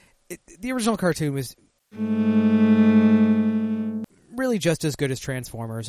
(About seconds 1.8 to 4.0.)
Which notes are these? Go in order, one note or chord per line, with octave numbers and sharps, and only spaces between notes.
G#2 A3